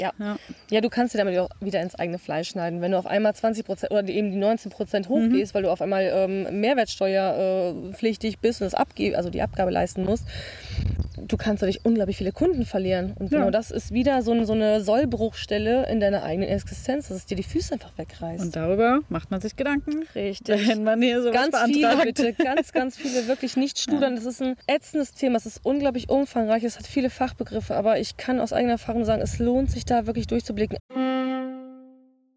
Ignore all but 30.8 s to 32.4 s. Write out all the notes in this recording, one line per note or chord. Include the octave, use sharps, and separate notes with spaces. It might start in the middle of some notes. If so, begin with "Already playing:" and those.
C4